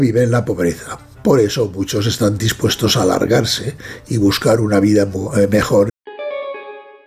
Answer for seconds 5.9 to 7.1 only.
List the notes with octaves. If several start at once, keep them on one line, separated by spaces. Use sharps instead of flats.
G#4
D5
C#5
C#5
G#4